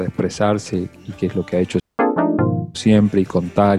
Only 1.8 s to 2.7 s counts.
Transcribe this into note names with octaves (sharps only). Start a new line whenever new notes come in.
A#3 C4 D4 F4 G#4 A4
F3 G#3 A3 D4 D#4
G#2 B2 D#3 F3 F4